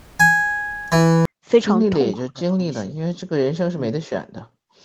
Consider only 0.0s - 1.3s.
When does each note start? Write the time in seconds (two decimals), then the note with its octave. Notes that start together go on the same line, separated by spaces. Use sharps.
0.20 G#5
0.92 E3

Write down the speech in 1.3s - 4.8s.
非经常历了也就经历了，因为这个人生是没得选的。